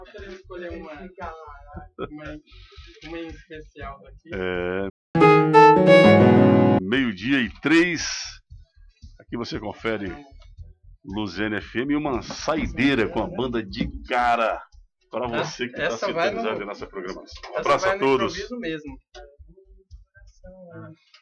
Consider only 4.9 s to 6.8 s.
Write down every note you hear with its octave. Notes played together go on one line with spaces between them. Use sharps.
E3
D#3 G#4
A4
F#3
E3 C#5
G#2 G#3
B2 B3
C#3 C#4